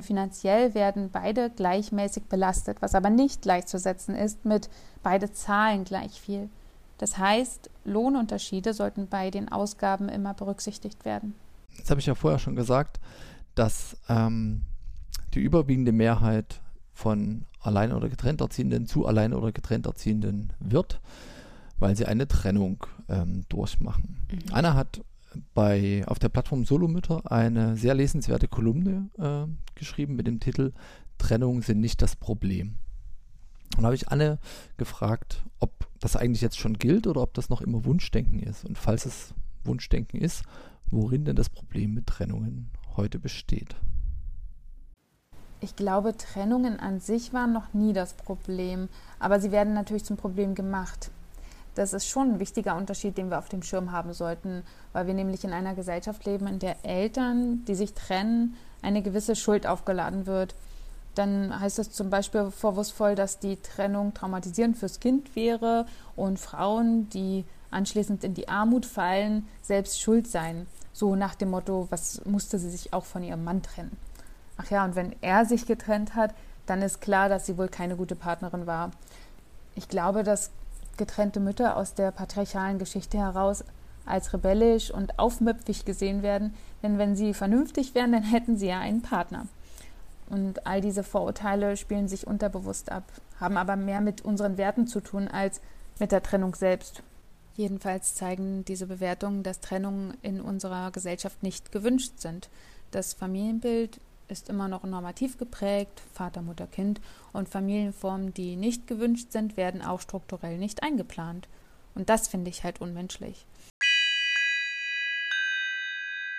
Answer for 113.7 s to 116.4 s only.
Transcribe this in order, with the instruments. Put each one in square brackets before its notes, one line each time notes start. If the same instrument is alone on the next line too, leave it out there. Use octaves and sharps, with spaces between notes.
[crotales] G#6 B6 D#7 F#7
G#6
G6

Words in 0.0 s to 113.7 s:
finanziell werden beide gleichmäßig belastet, was aber nicht gleichzusetzen ist mit beide zahlen gleich viel. Das heißt, Lohnunterschiede sollten bei den Ausgaben immer berücksichtigt werden. Jetzt habe ich ja vorher schon gesagt, dass ähm, die überwiegende Mehrheit von allein oder getrennt Erziehenden zu allein oder getrennt Erziehenden wird, weil sie eine Trennung ähm, durchmachen. Mhm. Anna hat bei, auf der Plattform Solomütter eine sehr lesenswerte Kolumne äh, geschrieben mit dem Titel Trennungen sind nicht das Problem. Und da habe ich Anne gefragt, ob das eigentlich jetzt schon gilt oder ob das noch immer Wunschdenken ist. Und falls es Wunschdenken ist, worin denn das Problem mit Trennungen heute besteht. Ich glaube, Trennungen an sich waren noch nie das Problem, aber sie werden natürlich zum Problem gemacht. Das ist schon ein wichtiger Unterschied, den wir auf dem Schirm haben sollten, weil wir nämlich in einer Gesellschaft leben, in der Eltern, die sich trennen, eine gewisse Schuld aufgeladen wird. Dann heißt es zum Beispiel vorwurfsvoll, dass die Trennung traumatisierend fürs Kind wäre und Frauen, die anschließend in die Armut fallen, selbst schuld seien. So nach dem Motto, was musste sie sich auch von ihrem Mann trennen. Ach ja, und wenn er sich getrennt hat, dann ist klar, dass sie wohl keine gute Partnerin war. Ich glaube, dass getrennte Mütter aus der patriarchalen Geschichte heraus als rebellisch und aufmüpfig gesehen werden, denn wenn sie vernünftig wären, dann hätten sie ja einen Partner. Und all diese Vorurteile spielen sich unterbewusst ab, haben aber mehr mit unseren Werten zu tun als mit der Trennung selbst. Jedenfalls zeigen diese Bewertungen, dass Trennungen in unserer Gesellschaft nicht gewünscht sind. Das Familienbild ist immer noch normativ geprägt, Vater, Mutter, Kind, und Familienformen, die nicht gewünscht sind, werden auch strukturell nicht eingeplant. Und das finde ich halt unmenschlich.